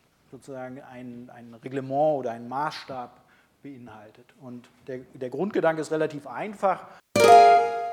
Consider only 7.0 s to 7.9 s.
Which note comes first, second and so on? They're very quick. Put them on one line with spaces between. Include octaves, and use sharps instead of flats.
D5 A#4 G#4 F5 G#5